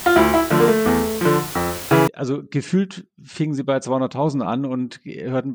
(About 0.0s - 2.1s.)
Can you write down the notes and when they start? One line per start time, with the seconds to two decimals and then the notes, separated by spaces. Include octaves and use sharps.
0.06 F4
0.16 D2 E4
0.34 E4
0.50 D3 F3 A3
0.60 A#3
0.68 A3
0.86 E2
1.21 D3 F3
1.55 F2
1.91 C#3 E3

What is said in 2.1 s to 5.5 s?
also gefühlt fingen sie bei 200.000 an und hörten